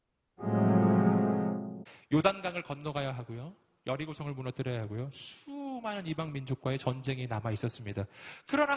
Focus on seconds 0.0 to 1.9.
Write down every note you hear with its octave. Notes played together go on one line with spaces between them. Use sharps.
A2 C3 F3 F#3 G#3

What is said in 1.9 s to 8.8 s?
요단강을 건너가야 하고요. 여리고성을 무너뜨려야 하고요. 수많은 이방 민족과의 전쟁이 남아 있었습니다. 그러나